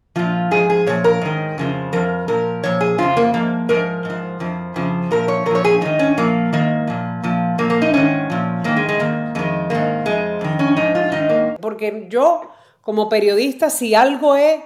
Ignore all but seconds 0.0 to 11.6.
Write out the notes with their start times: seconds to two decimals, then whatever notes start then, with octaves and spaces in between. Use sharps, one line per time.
0.16 A#2 F3 F4
0.51 G#2 F3 G#4
0.70 G#4
0.87 A#2 F3 C#5
1.04 A#4
1.21 G#2 D#3
1.58 F2 C#3 F3
1.93 F2 F3 A#4
2.28 A#2 F3 A#4
2.64 A#2 F3 C#5
2.81 G#4
2.98 F2 C#3 F3 F4
3.17 A#3
3.34 G#2 F3 A#3
3.69 G#2 F3 A#4
4.05 G#2 F3
4.40 F2 F3
4.76 F2 C#3 F3
5.11 A#2 F3 A#4
5.28 C#5
5.46 A#2 A#4
5.51 F3 C#5
5.64 G#4
5.81 G#2 D#3 D#4
5.99 C#4
6.17 A#2 F3 A#3
6.53 G#2 D#3 A#3
6.87 A#2 F3
7.23 A#2 F3
7.58 A#2 F3 A#3
7.70 A#3
7.82 D#4
7.94 G#2 D#3 C#4
8.30 A#2 F3
8.64 G#2 D#3 A#3
8.76 G#3
8.89 G#3
8.99 G#2 D#3 A#3
9.35 F2 D#3 G#3
9.70 G#2 D#3 A#3
10.05 F2 F3 G#3
10.41 F2 D#3
10.59 C#4
10.76 G#2 F3 D#4
10.95 F4
11.12 G#2 D#3 D#4
11.29 A#3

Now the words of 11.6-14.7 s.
Porque yo como periodista, si algo he